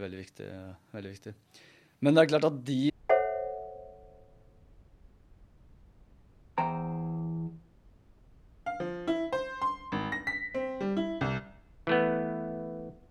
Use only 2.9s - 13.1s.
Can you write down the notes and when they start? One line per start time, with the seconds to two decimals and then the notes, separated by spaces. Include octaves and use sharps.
3.09 A4 C5 C#5 E5 F#5
6.58 E2 C5 G5 A#5
8.66 F5
8.80 F3
9.07 E4
9.32 C5
9.62 C6
9.92 G#1
10.12 A#6
10.27 B6
10.54 C4
10.80 G3
10.97 E4
11.21 C2
11.87 E3 A3 B3